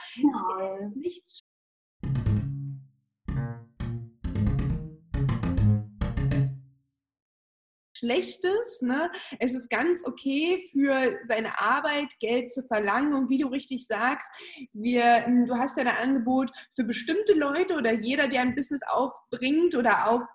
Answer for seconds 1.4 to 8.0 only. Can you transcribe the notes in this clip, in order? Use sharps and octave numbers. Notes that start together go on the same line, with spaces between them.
C#3
A#2
G#2
C#3
C#3
A#2
A#2
F2
G#2
C#3
C#3
D#3
C#3
A#2
F2
G#2
A#2
C#3
C#3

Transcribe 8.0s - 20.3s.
Schlechtes. Ne? Es ist ganz okay für seine Arbeit Geld zu verlangen und wie du richtig sagst, wir, hm, du hast ja ein Angebot für bestimmte Leute oder jeder, der ein Business aufbringt oder auf,